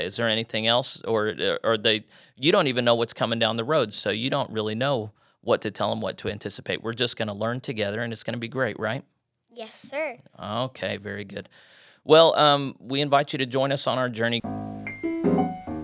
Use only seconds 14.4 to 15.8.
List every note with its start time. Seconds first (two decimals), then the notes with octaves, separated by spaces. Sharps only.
14.44 G#1
14.87 C7
15.03 E4
15.24 F#2 F3 G3 G#3 B3 C4
15.38 F#5
15.67 D#2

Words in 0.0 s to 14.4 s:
Is there anything else, or or they you don't even know what's coming down the road, so you don't really know what to tell them, what to anticipate. We're just going to learn together, and it's going to be great, right? Yes, sir. Okay. Very good. Well, um, we invite you to join us on our journey.